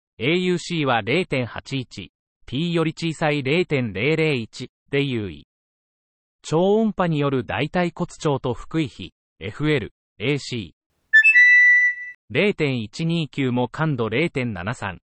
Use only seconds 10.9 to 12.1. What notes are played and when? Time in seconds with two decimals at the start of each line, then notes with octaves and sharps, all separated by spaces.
11.14 A6
11.24 E7
11.34 B6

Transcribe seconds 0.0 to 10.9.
AUC は0.81、P より小さい0.001で優位。超音波による大腿骨長と腹位比、FL、AC、